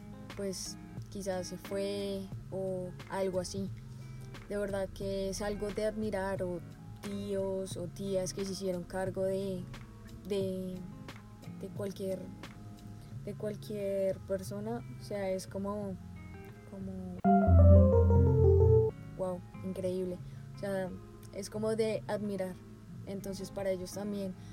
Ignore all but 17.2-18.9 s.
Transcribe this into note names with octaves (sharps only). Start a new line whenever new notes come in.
G3 F5
E5
F2
D5
G3
C5
F2 A#4
A#4
C3
A4
F2
G4
A#2 A4